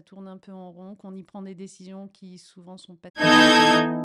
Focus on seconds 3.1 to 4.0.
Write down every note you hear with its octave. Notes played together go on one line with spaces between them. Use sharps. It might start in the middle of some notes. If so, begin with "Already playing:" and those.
E3 B3 D#4 A4 G6 G#6